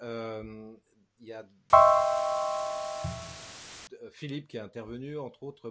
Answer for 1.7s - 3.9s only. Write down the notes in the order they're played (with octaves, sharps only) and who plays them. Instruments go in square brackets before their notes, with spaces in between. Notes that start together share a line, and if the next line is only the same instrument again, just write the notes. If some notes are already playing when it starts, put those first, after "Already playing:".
[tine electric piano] D#5 E5 G5 C6 C#6 E6